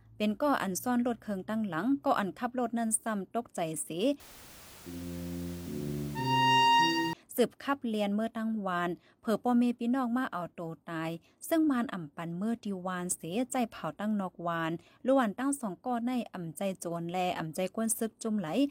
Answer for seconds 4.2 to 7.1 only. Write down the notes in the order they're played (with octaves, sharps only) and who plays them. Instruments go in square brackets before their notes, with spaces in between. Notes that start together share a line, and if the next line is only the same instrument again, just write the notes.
[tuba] F2
D2
[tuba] C3 [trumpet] A#5
[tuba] E3